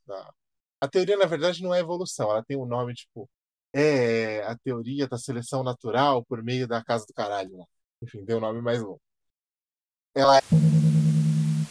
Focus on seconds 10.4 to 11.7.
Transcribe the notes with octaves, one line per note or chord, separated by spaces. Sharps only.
D#3 E3 A3